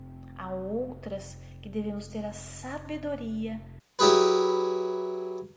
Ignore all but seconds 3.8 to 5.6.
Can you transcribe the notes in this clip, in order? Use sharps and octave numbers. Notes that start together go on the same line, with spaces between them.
F#3 E4 G4 G#4 B4